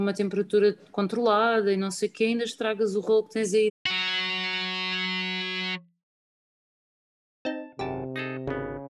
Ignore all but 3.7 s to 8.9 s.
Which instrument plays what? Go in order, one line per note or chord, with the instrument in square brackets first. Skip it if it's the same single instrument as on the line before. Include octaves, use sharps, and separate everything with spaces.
[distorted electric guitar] F#3 F#4
[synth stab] C4 D#4 [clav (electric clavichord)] A5
[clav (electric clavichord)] G#1 F#2 A5 [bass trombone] C3 [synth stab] G4
[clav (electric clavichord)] D#4 G#4 A4 [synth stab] A#6
[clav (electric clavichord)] G#1 B3 [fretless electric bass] C#3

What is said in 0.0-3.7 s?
uma temperatura controlada e não sei o que, ainda estragas o rolo que tens aí